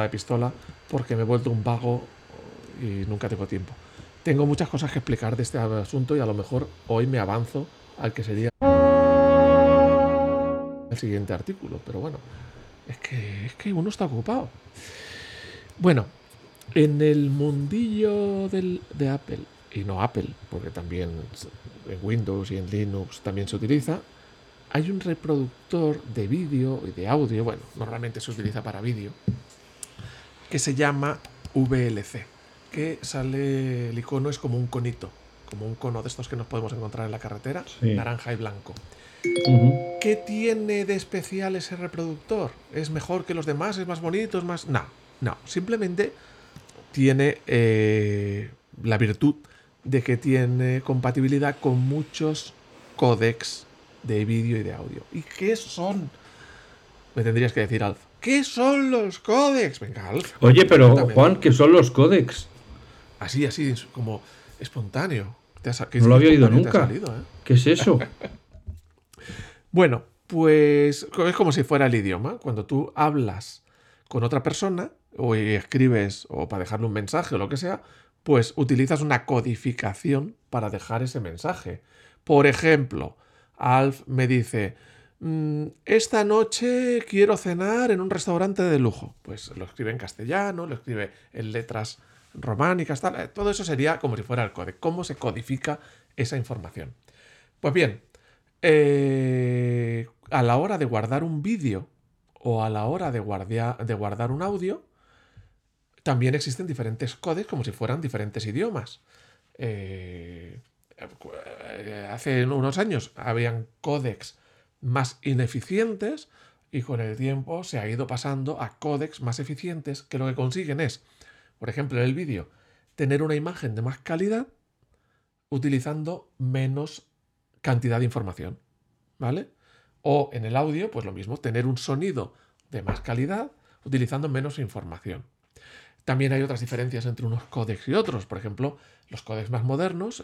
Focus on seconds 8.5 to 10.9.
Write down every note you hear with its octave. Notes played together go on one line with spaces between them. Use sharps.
E2 C#4